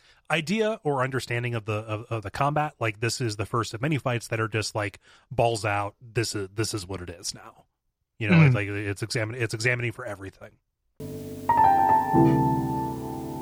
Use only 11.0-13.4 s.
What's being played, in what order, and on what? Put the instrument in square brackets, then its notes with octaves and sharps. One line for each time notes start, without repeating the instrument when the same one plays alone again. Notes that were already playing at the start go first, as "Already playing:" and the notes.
Already playing: [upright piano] G1 F2
A#5
A5
G5
G5
A5
D2 C3 E3 G3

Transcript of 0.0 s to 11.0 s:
idea or understanding of the of, of the combat. Like this is the first of many fights that are just like balls out. This is this is what it is now. You know, Mhm. it's like it's examining it's examining for everything.